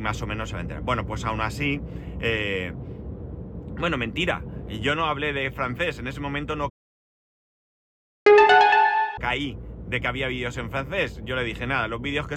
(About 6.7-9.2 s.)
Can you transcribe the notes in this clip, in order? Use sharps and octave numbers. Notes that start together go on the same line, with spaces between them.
G#4
A5
F#5
G#5
A5